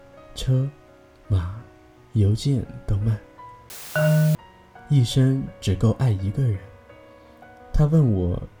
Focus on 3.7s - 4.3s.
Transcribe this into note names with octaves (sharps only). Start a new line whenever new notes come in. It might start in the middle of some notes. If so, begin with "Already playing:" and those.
D#3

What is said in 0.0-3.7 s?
车马邮件都慢，